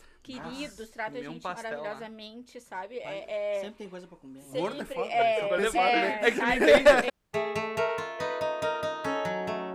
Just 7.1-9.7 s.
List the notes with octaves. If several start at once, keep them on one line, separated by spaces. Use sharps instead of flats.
A3 G#4
A3
A3 A#4
F4
D#4 B4
D#4
D#4 A#4
D#4
C#4 A4
F#3
A3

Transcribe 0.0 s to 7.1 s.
queridos, tratam a comer um gente pastel lá. maravilhosamente, sabe? É, é Sempre tem coisa pra comer. né? É sempre. foda, É, é é, foda, né? É sabe? entende.